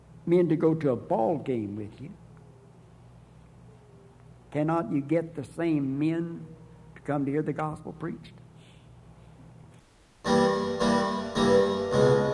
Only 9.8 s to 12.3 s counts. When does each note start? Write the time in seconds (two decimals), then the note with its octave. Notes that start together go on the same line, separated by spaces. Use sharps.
10.25 G2 E3 G3 A#3
10.80 G2 E3 G3 A#3
11.35 G2 E3 G3 A#3
11.92 C#2 B2 G#3